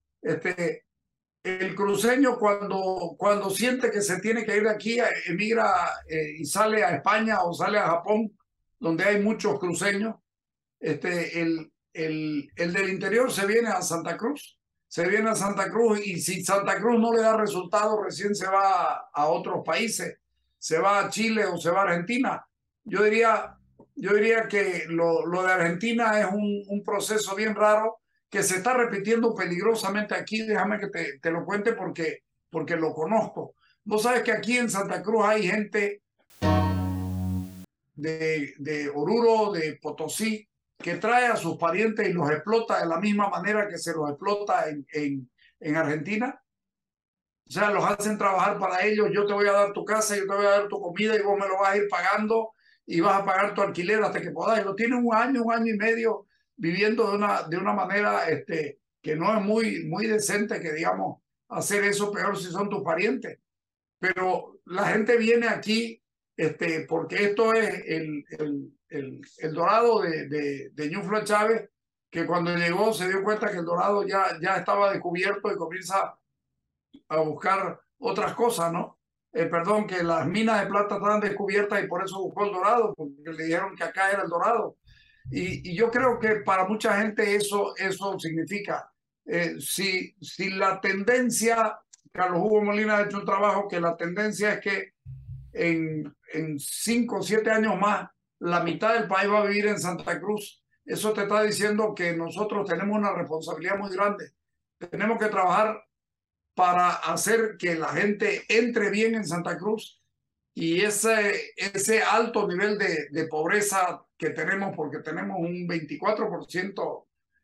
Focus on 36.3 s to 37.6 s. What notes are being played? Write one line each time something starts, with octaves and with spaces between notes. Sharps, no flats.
F#2 D#3 A3 D#4 F#4